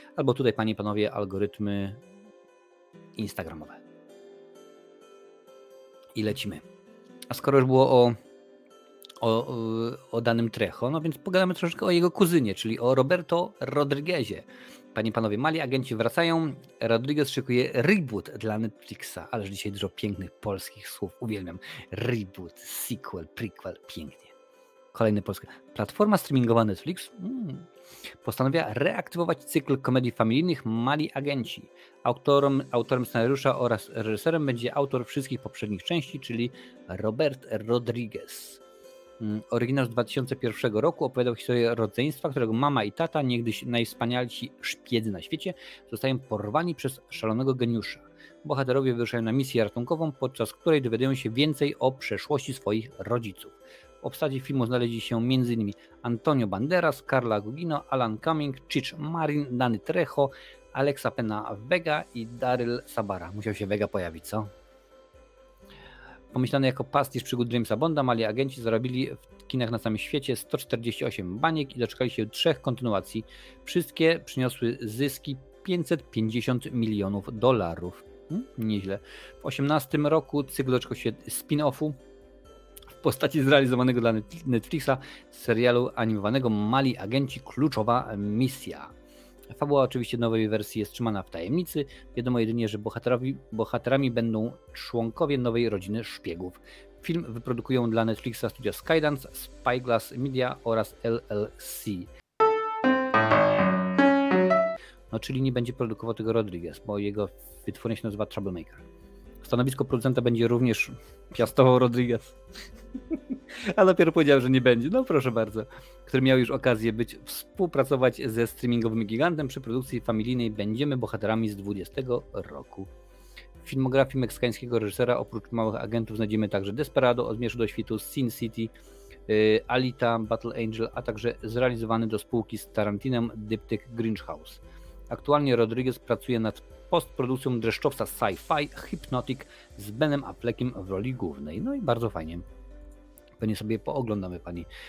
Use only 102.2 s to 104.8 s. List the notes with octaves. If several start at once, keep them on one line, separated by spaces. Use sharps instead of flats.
A4
C4
A2
G#1
F#2
C#4
F#3
E5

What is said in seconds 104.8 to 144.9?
No, czyli nie będzie produkował tego Rodriguez, bo jego wytwórnia się nazywa Troublemaker. Stanowisko producenta będzie również piastował Rodriguez. A dopiero powiedział, że nie będzie. No proszę bardzo. Który miał już okazję być, współpracować ze streamingowym gigantem przy produkcji familijnej Będziemy bohaterami z 20 roku. W filmografii meksykańskiego reżysera oprócz Małych Agentów znajdziemy także Desperado, Od Zmierzchu do Świtu, Sin City, y, Alita, Battle Angel, a także zrealizowany do spółki z Tarantinem dyptyk Grinch House. Aktualnie Rodriguez pracuje nad postprodukcją dreszczowca sci-fi Hypnotic z Benem Affleckiem w roli głównej. No i bardzo fajnie. Pewnie sobie pooglądamy, pani,